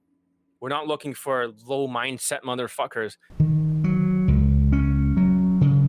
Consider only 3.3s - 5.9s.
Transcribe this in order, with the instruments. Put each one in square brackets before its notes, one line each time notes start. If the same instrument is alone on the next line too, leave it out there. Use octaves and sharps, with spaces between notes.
[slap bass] D#3
F#3
C#2
C#4
F#3
C#3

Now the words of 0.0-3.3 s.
We're not looking for low mindset motherfuckers.